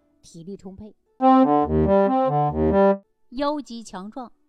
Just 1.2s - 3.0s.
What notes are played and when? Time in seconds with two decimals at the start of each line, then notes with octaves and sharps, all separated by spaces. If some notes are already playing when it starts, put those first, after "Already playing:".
1.21 C4
1.42 D3
1.64 D#2
1.85 G3
2.07 C4
2.27 D3
2.49 D#2
2.70 G3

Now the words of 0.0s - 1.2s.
体力充沛、